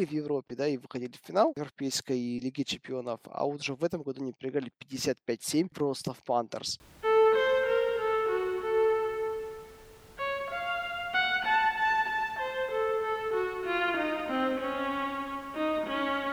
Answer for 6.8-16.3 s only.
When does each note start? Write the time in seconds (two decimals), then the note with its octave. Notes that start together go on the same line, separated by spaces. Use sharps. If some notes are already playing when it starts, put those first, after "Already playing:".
7.03 A4
7.35 C5
7.67 A#4
7.98 A4
8.29 F#4
8.61 A4
10.19 C#5
10.51 F5
11.14 F#5
11.45 A5
11.77 A5
12.08 A5
12.40 C5
12.72 A4
13.03 A4
13.34 F#4
13.67 F4
13.97 D#4
14.29 C4
14.60 C#4
15.55 D#4
15.87 C#4